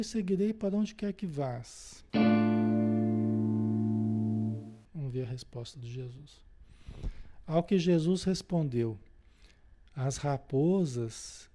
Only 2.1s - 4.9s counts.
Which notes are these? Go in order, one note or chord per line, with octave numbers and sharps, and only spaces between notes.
A2 A3 D4 F4 D5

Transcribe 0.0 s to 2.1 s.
seguirei para onde quer que vás.